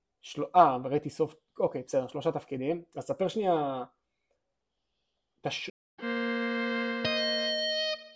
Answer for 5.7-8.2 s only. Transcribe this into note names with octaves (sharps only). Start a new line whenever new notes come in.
A#3 C5
D#5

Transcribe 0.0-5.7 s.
של... אה, וראיתי סוף, אוקיי, בסדר, שלושה תפקידים. אז ספר שנייה, תש...